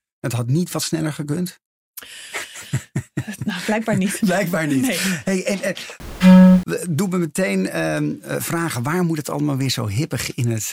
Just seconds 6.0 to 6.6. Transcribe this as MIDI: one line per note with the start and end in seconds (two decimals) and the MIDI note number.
6.21 6.53 54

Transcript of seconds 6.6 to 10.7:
doe me meteen ehm, eh, vragen, waar moet het allemaal weer zo hippig in het,